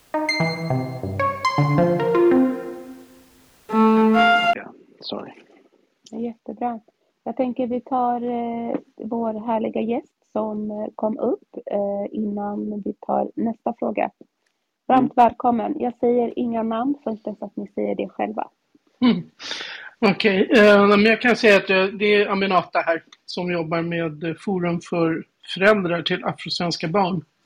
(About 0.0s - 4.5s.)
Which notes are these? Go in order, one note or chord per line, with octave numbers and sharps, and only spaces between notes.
D#4
C7
E3
C3
G2
C#5
C6
D3
F3
A#4
F4
C4
A3
F5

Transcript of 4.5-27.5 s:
Ja, sorry. Jättebra. Jag tänker vi tar eh, vår härliga gäst som eh, kom upp eh, innan vi tar nästa fråga. Varmt mm. välkommen. Jag säger inga namn förrän dess att ni säger det själva. Mm. Okej, okay. uh, jag kan säga att det är Aminata här som jobbar med Forum för föräldrar till afrosvenska barn.